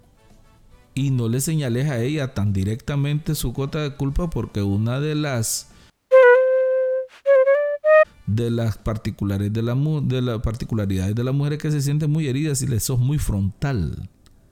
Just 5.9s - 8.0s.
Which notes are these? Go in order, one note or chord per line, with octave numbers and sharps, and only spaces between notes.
C5
B4
C5
C#5
C5
C#5
D5
D#5